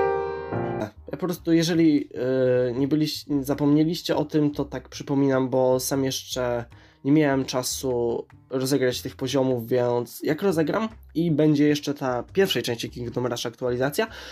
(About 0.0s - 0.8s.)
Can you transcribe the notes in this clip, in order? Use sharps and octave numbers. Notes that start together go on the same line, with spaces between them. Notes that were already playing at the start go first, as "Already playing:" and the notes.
Already playing: E2 G4 A#4 C5
C2 A#2 F3